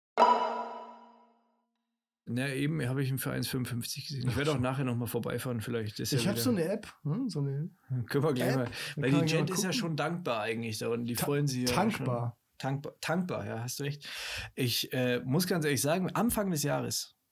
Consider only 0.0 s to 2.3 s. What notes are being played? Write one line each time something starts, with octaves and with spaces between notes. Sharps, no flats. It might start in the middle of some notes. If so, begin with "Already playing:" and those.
A#3 E5 B5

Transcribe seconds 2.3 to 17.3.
Na, eben habe ich ihn für 1,55 gesehen. Ich werde auch nachher nochmal vorbeifahren, vielleicht. Ich ja habe so eine App, hm, so eine Können wir gleich App. mal. Weil die Jet ist ja schon dankbar eigentlich da und die freuen sich ja. tankbar. Tankbar. Tankbar, ja, hast recht. Ich äh, muss ganz ehrlich sagen, Anfang des Jahres